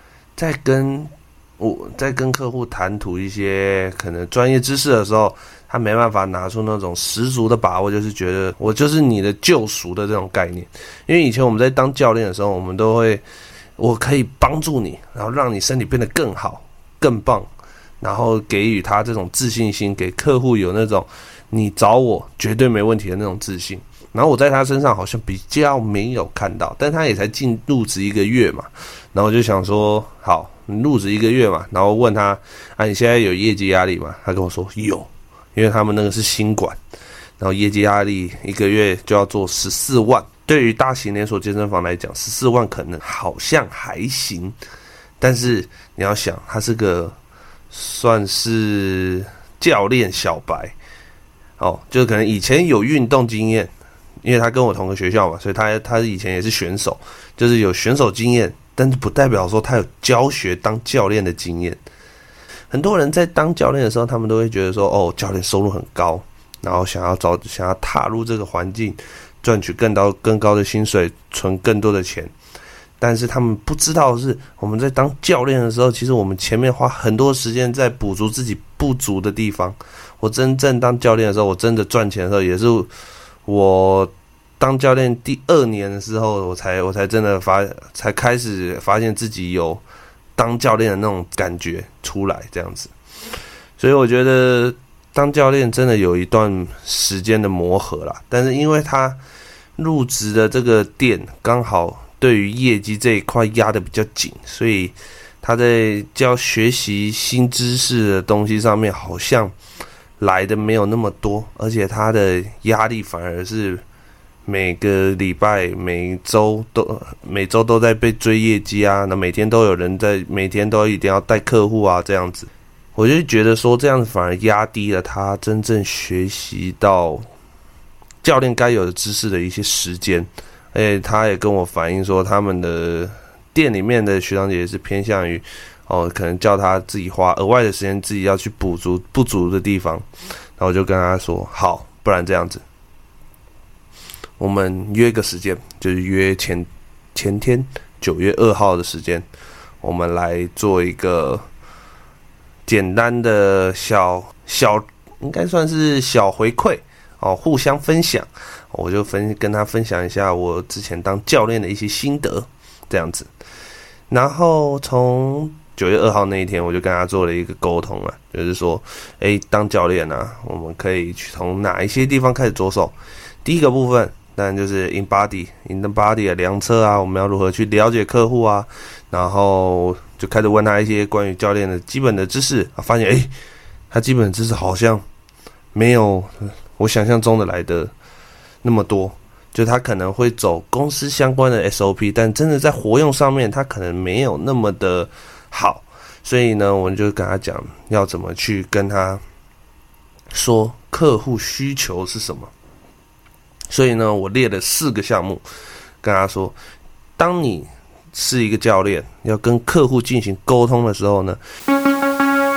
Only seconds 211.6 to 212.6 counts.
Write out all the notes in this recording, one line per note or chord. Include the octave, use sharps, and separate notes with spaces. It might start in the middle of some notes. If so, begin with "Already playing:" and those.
C#4
C#4
C#4
C#4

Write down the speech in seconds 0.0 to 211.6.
在跟我在跟客户谈吐一些可能专业知识的时候，他没办法拿出那种十足的把握，就是觉得我就是你的救赎的这种概念。因为以前我们在当教练的时候，我们都会，我可以帮助你，然后让你身体变得更好、更棒，然后给予他这种自信心，给客户有那种你找我绝对没问题的那种自信。然后我在他身上好像比较没有看到，但他也才进入职一个月嘛，然后就想说，好，入职一个月嘛，然后问他，啊，你现在有业绩压力吗？他跟我说有，因为他们那个是新馆，然后业绩压力一个月就要做十四万，对于大型连锁健身房来讲，十四万可能好像还行，但是你要想，他是个算是教练小白，哦，就可能以前有运动经验。因为他跟我同个学校嘛，所以他他以前也是选手，就是有选手经验，但是不代表说他有教学当教练的经验。很多人在当教练的时候，他们都会觉得说，哦，教练收入很高，然后想要找想要踏入这个环境，赚取更高更高的薪水，存更多的钱。但是他们不知道是，我们在当教练的时候，其实我们前面花很多时间在补足自己不足的地方。我真正当教练的时候，我真的赚钱的时候也是。我当教练第二年的时候，我才我才真的发，才开始发现自己有当教练的那种感觉出来，这样子。所以我觉得当教练真的有一段时间的磨合啦，但是因为他入职的这个店刚好对于业绩这一块压得比较紧，所以他在教学习新知识的东西上面好像来的没有那么多，而且他的压力反而是每个礼拜、每周都每周都在被追业绩啊，那每天都有人在，每天都一定要带客户啊，这样子。我就觉得说，这样子反而压低了他真正学习到教练该有的知识的一些时间，而且他也跟我反映说，他们的店里面的学长姐也是偏向于哦，可能叫他自己花额外的时间，自己要去补足不足的地方。然后我就跟他说，好，不然这样子，我们约个时间，就是约前前天九月二号的时间，我们来做一个。简单的小小，应该算是小回馈哦，互相分享，我就分跟他分享一下我之前当教练的一些心得，这样子。然后从九月二号那一天，我就跟他做了一个沟通啊，就是说，诶，当教练啊，我们可以去从哪一些地方开始着手？第一个部分，当然就是 in body in the body 的量测啊，我们要如何去了解客户啊，然后。就开始问他一些关于教练的基本的知识，发现诶，他基本知识好像没有我想象中的来的那么多。就他可能会走公司相关的 SOP，但真的在活用上面，他可能没有那么的 好。所以呢，我们就跟他讲要怎么去跟他说客户需求是什么。所以呢，我列了四个项目跟他说，当你。是一个教练，要跟客户进行沟通的时候呢，